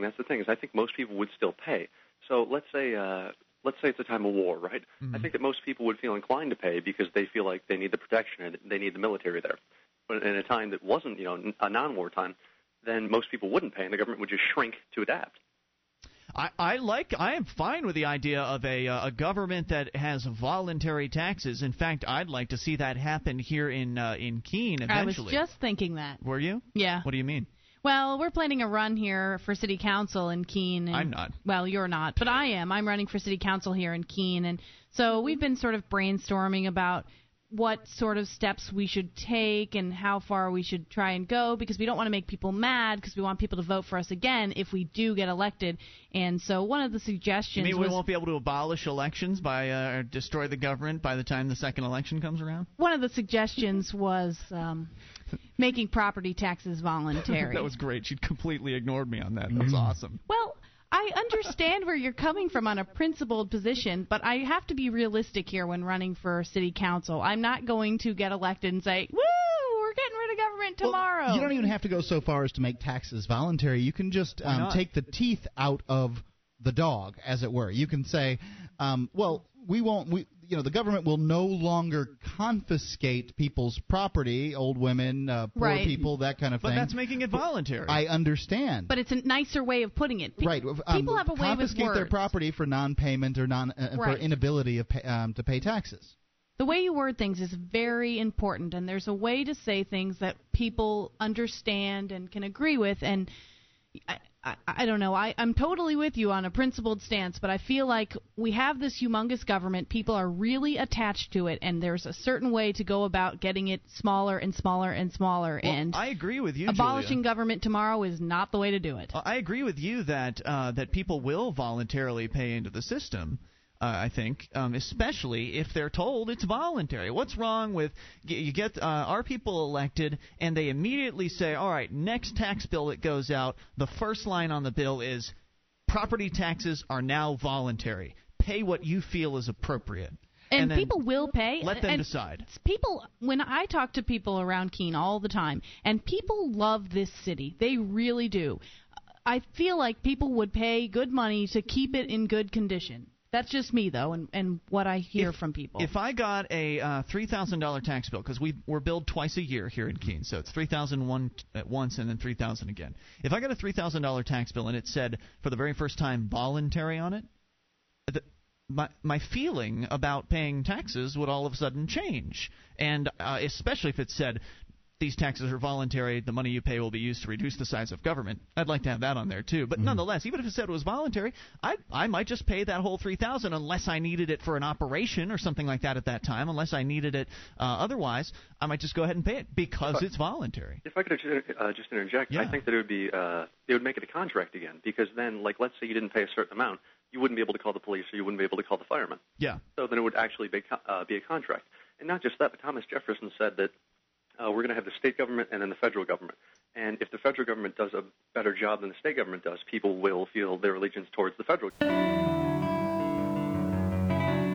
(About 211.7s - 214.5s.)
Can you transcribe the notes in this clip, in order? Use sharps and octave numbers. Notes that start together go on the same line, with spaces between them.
D4
F#3 E4
E2
D3
F#3
G2 E4
G2
D3
G2
D3
F#2
F#2
F#2
C#3 E4
E4
F#3 D4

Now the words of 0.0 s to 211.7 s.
That's the thing is I think most people would still pay. So let's say uh, let's say it's a time of war, right? I think that most people would feel inclined to pay because they feel like they need the protection and they need the military there. But in a time that wasn't, you know, a non-war time, then most people wouldn't pay, and the government would just shrink to adapt. I, I like. I am fine with the idea of a uh, a government that has voluntary taxes. In fact, I'd like to see that happen here in uh, in Keene I was just thinking that. Were you? Yeah. What do you mean? Well, we're planning a run here for city council in Keene. And, I'm not. Well, you're not, but I am. I'm running for city council here in Keene, and so we've been sort of brainstorming about what sort of steps we should take and how far we should try and go because we don't want to make people mad because we want people to vote for us again if we do get elected. And so one of the You suggestions mean we was won't be able to abolish elections by uh, or destroy the government by the time the second election comes around? one of the suggestions was um, making property taxes voluntary. that was great. She completely ignored me on that. That That's awesome. Well, I understand where you're coming from on a principled position, but I have to be realistic here when running for city council. I'm not going to get elected and say, "Woo, we're getting rid of government tomorrow." You don't even have to go so far as to make taxes voluntary. You can just um, take the teeth out of the dog, as it were. You can say, um, "Well, we won't. We, you know, the government will no longer confiscate people's property, old women, uh, poor Right. people, that kind of But thing." that's making it voluntary. I understand. But it's a nicer way of putting it. Pe- right. um, People have a way with confiscate their property for non-payment or non uh, for inability of pay, um, to pay taxes. The way you word things is very important, and there's a way to say things that people understand and can agree with. And I, I, I don't know. I, I'm totally with you on a principled stance, but I feel like we have this humongous government. People are really attached to it, and there's a certain way to go about getting it smaller and smaller and smaller. Well, and I agree with you, abolishing Julia. government tomorrow is not the way to do it. I agree with you that uh, that people will voluntarily pay into the system. Uh, I think, um, especially if they're told it's voluntary. What's wrong with you get uh, our people elected and they immediately say, "All right, next tax bill that goes out, the first line on the bill is property taxes are now voluntary. Pay what you feel is appropriate." And, then people will pay. Let them and decide. People, when I talk to people around Keene all the time, and people love this city, they really do. I feel like people would pay good money to keep it in good condition. That's just me, though, and, and what I hear from people. If I got a uh, three thousand dollar tax bill, because we we're billed twice a year here in Keene, so it's three thousand one at once and then three thousand again. If I got a three thousand dollar tax bill and it said for the very first time voluntary on it, the, my my feeling about paying taxes would all of a sudden change, and uh, especially if it said. These taxes are voluntary. The money you pay will be used to reduce the size of government. I'd like to have that on there too. But nonetheless, even if it said it was voluntary, I I might just pay that whole three thousand unless I needed it for an operation or something like that at that time. Unless I needed it uh, otherwise, I might just go ahead and pay it because But- it's voluntary. If I could uh, just interject, Yeah. I think that it would be uh, it would make it a contract again because then, like, let's say you didn't pay a certain amount, you wouldn't be able to call the police or you wouldn't be able to call the firemen. Yeah. So then it would actually be, co- uh, be a contract. And not just that, but Thomas Jefferson said that uh, we're going to have the state government and then the federal government. And if the federal government does a better job than the state government does, people will feel their allegiance towards the federal